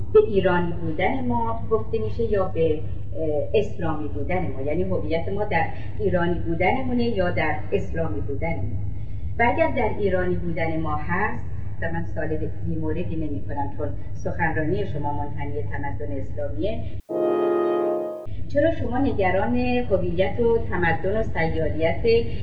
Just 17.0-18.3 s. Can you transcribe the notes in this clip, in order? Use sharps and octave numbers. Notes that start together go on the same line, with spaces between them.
A2 C3 D#3 F4 G#4 D#5